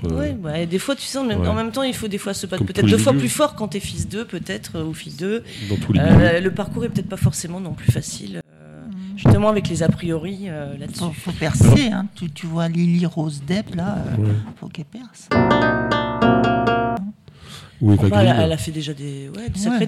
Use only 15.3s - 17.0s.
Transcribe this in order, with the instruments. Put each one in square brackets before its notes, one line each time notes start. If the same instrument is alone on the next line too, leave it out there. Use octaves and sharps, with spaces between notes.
[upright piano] C2 A#2 F#3 C4 [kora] D4
[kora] D4
D#4
D4
[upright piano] C2 A#2 F#3 C4 [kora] A#3
[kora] A#3
A#3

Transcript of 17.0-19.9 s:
hein. Ou Eva Bah, Green. elle, a- elle a fait déjà des, ouais, des sacrés Ouais.